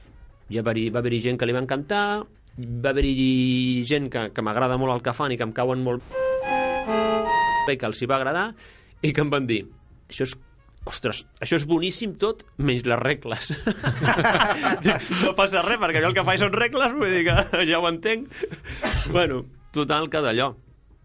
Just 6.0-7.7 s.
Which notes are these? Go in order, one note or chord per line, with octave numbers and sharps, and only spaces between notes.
C5
C4 G#5
A3 G#4
A#5